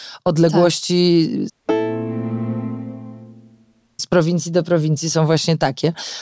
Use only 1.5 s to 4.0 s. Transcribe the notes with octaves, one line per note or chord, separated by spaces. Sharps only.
A#2 A3 C4 E4 A4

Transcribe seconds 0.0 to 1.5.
odległości tak.